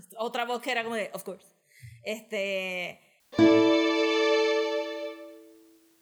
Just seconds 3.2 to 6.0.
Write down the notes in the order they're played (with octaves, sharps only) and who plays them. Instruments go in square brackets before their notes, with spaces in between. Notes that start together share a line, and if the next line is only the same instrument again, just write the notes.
[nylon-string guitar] E4 [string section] A4 D5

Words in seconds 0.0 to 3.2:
Otra voz que era como de, of course. Este,